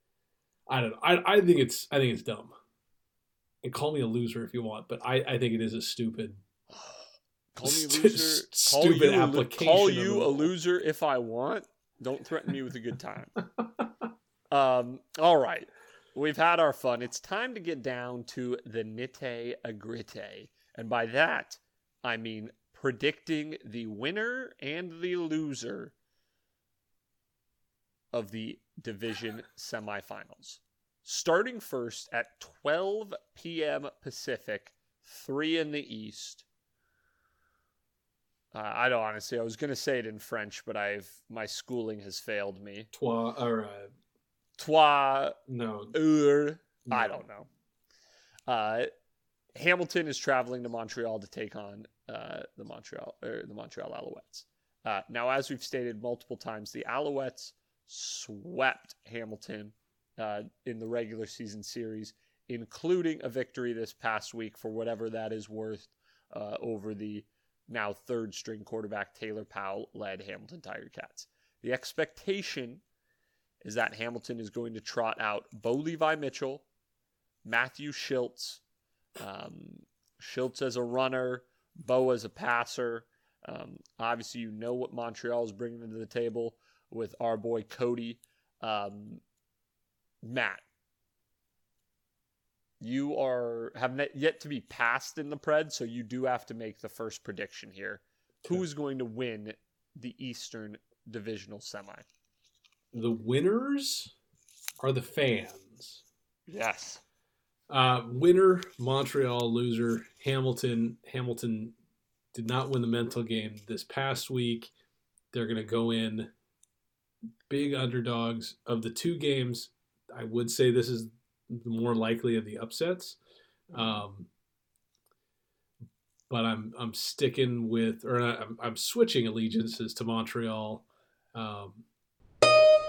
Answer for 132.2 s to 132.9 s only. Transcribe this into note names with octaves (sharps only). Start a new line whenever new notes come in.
D#5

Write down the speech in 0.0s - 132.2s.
I don't know. I, I think it's I think it's dumb. And call me a loser if you want, but I, I think it is a stupid Call me a loser. Call stupid you, a- application Call you a loser if I want. Don't threaten me with a good time. Um, all right. We've had our fun. It's time to get down to the nitty gritty. And by that, I mean predicting the winner and the loser of the division semifinals. Starting first at 12 p.m. Pacific, 3 in the East. Uh, I don't honestly. I was going to say it in French, but I've my schooling has failed me. Twa or uh, Trois no, heures. no. I don't know. Uh, Hamilton is traveling to Montreal to take on uh, the Montreal or the Montreal Alouettes. Uh, now, as we've stated multiple times, the Alouettes swept Hamilton uh, in the regular season series, including a victory this past week for whatever that is worth uh, over the now third string quarterback Taylor Powell led Hamilton Tiger Cats. The expectation is that Hamilton is going to trot out Bo Levi Mitchell, Matthew Shiltz, um, Shiltz as a runner, Bo as a passer. Um, obviously, you know what Montreal is bringing to the table with our boy Cody. Um, Matt, you are have yet to be passed in the pred, so you do have to make the first prediction here. Who is going to win the Eastern Divisional Semi? The winners are the fans. Yes. Uh, winner Montreal, loser Hamilton. Hamilton did not win the mental game this past week. They're going to go in big underdogs of the two games. I would say this is the more likely of the upsets. Um, but I'm I'm sticking with, or I'm, I'm switching allegiances to Montreal. Um,